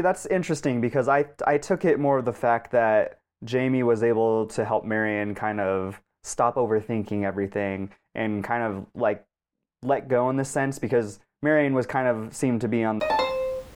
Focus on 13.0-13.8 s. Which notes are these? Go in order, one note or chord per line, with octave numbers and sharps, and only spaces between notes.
D#5
A5
C5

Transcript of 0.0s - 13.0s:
that's interesting because I I took it more of the fact that Jamie was able to help Marion kind of stop overthinking everything and kind of like let go in this sense because Marion was kind of seemed to be on